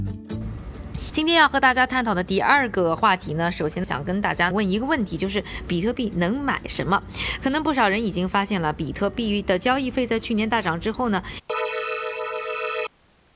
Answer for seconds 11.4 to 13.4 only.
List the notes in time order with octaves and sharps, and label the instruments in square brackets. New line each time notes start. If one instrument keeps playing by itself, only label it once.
[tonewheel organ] A4 B4 D#5 E6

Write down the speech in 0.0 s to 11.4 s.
今天要和大家探讨的第二个话题呢，首先想跟大家问一个问题，就是比特币能买什么？可能不少人已经发现了，比特币的交易费在去年大涨之后呢，